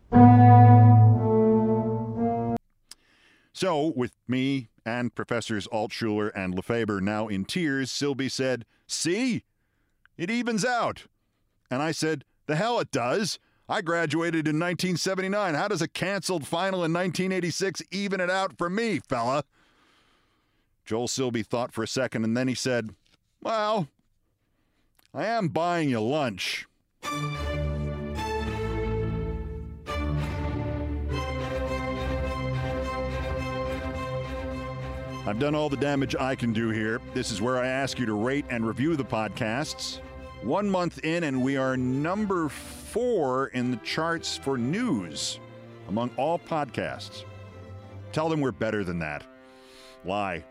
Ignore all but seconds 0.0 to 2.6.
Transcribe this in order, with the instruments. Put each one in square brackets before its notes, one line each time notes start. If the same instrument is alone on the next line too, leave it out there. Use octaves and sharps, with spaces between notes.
[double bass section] A2 B3
A#2 A3
A#2 A#3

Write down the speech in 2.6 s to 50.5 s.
So, with me and Professors Altschuler and LaFeber now in tears, Silbey said, See? It evens out. And I said, The hell it does. I graduated in 1979. How does a canceled final in 1986 even it out for me, fella? Joel Silbey thought for a second and then he said, Well, I am buying you lunch. I've done all the damage I can do here. This is where I ask you to rate and review the podcasts. One month in, and we are number four in the charts for news among all podcasts. Tell them we're better than that. Lie.